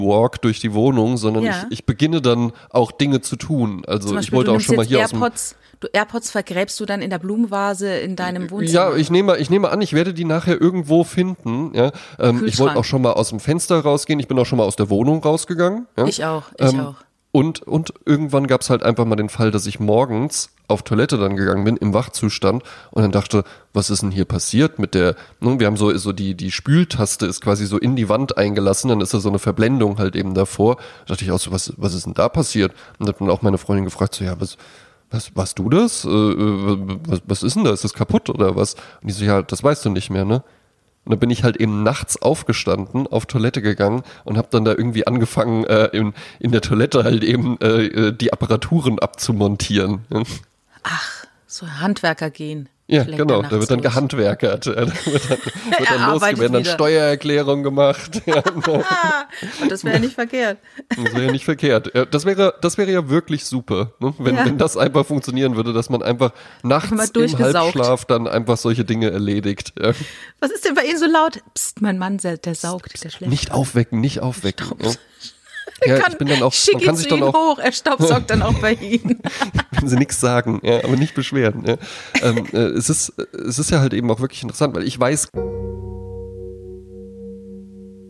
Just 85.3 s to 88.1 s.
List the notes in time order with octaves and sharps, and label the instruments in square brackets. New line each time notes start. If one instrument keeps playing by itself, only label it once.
[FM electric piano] C2 G2 G3 F#4 A#4